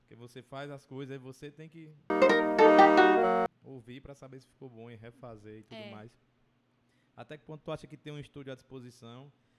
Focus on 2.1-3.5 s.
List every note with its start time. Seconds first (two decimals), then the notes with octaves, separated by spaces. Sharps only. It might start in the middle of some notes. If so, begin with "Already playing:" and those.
Already playing: G3 A#3 D#4
2.22 C5
2.29 A#4
2.58 G3 A#3 D#4 A4
2.78 G4
2.97 F#4
3.17 F#3 A#3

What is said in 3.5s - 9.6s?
ouvir pra saber se ficou bom e refazer e tudo É. mais. Até que ponto tu acha que ter um estúdio à disposição